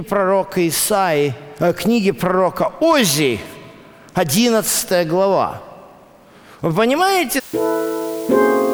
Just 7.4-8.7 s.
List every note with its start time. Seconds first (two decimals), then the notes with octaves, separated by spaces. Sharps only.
7.54 E4 A4 B4
8.29 A#3 C4 C#4 F#4 G#4 C5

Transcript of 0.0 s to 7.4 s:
пророка Исаи, э, книге пророка Ози, 11 глава. Вы понимаете,